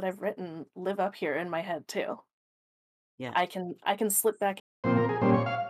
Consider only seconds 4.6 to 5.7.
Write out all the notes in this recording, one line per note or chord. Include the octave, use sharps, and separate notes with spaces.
A#2 F3 C4 C5
A#4
G#4
A#2 G3 C#4 C5
C#5
F5